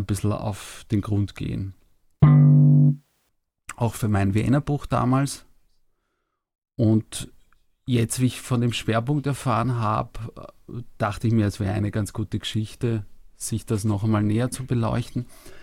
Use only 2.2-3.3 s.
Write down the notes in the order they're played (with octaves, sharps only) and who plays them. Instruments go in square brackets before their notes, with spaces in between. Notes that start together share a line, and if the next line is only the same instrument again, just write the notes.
[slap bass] D3 B3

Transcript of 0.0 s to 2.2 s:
bisschen auf den Grund gehen.